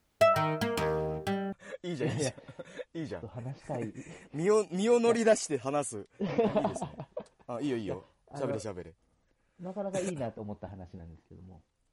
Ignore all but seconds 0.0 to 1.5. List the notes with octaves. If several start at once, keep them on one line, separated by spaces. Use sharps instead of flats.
E5
D#3
A#3
D#2
G3